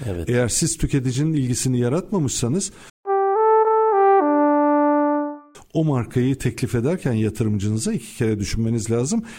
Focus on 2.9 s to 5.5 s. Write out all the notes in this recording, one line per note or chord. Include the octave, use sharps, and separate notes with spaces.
G4
A4
A4
G4
D4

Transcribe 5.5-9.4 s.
o markayı teklif ederken yatırımcınıza iki kere düşünmeniz lazım.